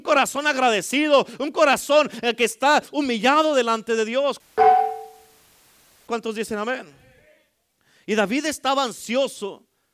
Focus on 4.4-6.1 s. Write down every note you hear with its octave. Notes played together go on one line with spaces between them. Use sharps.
A4 F#5 G5